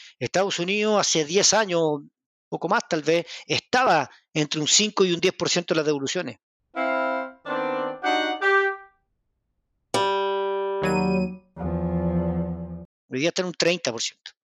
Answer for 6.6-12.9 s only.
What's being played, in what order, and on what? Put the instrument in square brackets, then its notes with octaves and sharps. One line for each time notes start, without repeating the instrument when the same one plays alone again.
[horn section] C4 E4 F5
D#3 B3 C4 D4
D4 D#4 F#4 G4 F#5
G4
[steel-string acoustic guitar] G3
[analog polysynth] D#2 F#3 D#7
[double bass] E2 F3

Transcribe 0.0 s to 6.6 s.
Estados Unidos hace 10 años, poco más tal vez, estaba entre un 5 y un 10% de las devoluciones.